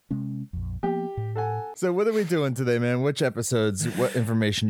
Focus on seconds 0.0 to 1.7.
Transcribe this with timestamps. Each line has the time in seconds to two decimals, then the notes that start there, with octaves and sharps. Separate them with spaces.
0.11 C3 G#3 C#4
0.53 A#1 F2
0.83 F3 A#3 B3 G4
1.17 A2
1.35 A4 F#5 G#5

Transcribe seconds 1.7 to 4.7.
So, what are we doing today, man? Which episodes? What information